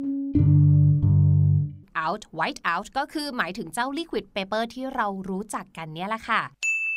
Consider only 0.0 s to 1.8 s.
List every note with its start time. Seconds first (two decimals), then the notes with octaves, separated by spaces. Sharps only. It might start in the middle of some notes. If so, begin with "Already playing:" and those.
Already playing: C#4
0.35 G2 D3 D4
1.02 G2 D3